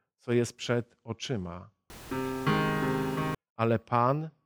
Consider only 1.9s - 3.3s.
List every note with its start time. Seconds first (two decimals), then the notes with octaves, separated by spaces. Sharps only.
2.11 C3
2.47 D#3 G#3
2.82 C3
3.17 D#3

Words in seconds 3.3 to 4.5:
ale Pan